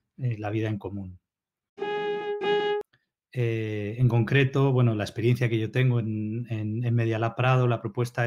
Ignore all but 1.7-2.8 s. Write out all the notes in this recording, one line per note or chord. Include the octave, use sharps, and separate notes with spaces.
G#4
G#4